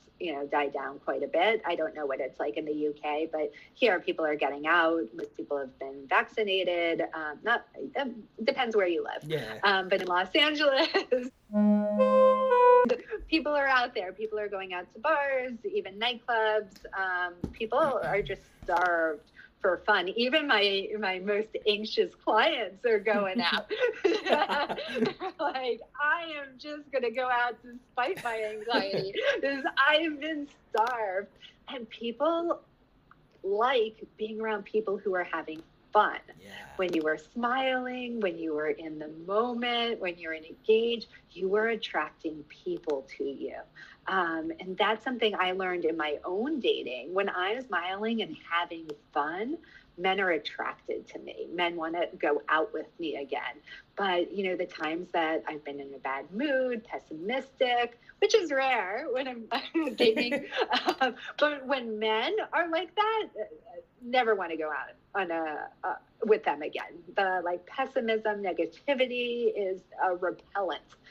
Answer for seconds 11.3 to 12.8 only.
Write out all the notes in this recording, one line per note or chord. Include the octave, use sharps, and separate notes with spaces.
G#3
C5
B4